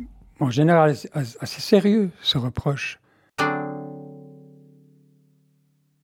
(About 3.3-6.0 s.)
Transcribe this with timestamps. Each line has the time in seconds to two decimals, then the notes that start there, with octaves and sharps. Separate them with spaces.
3.38 D3 F#3 C4 D4 G#4 D5